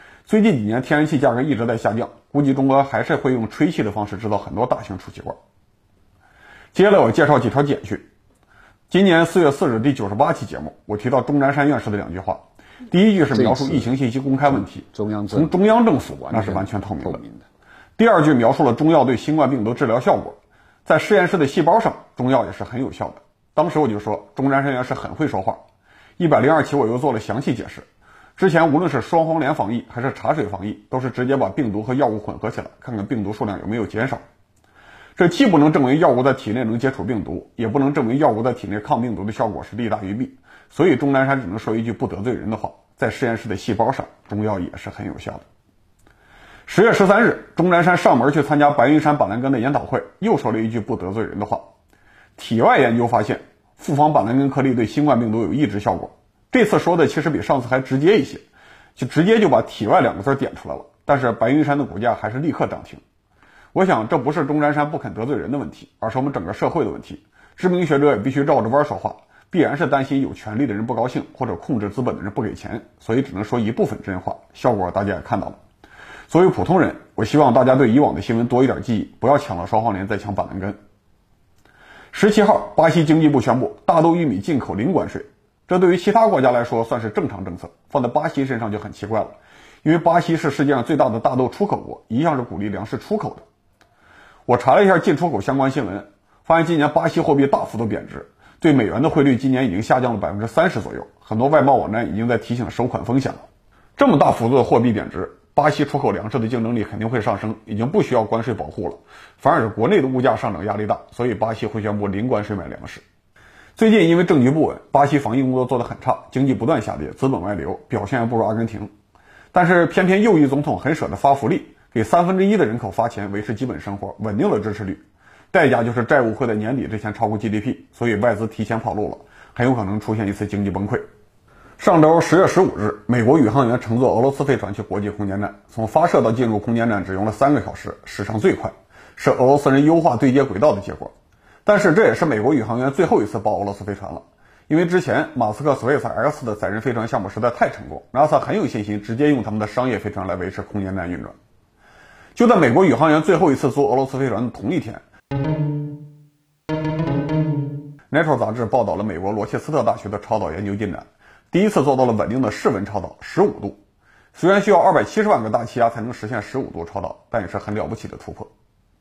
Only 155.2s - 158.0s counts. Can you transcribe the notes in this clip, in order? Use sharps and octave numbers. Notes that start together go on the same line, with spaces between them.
C#3
D#3
D3
D#3
D#3
E3
C#3
D3
D#3
D3
C#3
D3